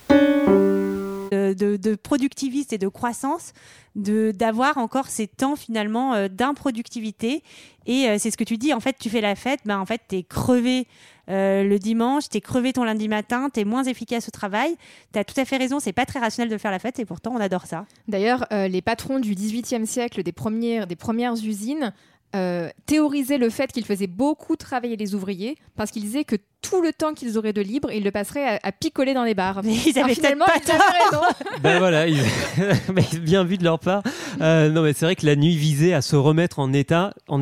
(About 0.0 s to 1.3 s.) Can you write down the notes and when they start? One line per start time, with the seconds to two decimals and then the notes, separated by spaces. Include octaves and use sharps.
0.10 C#4 D4
0.47 G3